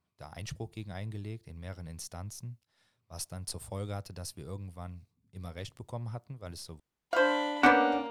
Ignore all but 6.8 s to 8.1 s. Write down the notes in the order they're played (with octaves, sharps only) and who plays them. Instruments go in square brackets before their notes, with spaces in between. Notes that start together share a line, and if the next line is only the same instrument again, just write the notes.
[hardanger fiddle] D4 B5 [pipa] C5 F5
[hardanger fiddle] A#3 [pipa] B3 G4 [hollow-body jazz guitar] C#4 D4 [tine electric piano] F#5